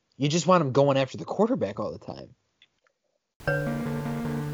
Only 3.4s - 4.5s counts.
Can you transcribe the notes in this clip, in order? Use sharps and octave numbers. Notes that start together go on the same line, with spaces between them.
D3 B4 C#5
A#3
D3
A#3
D3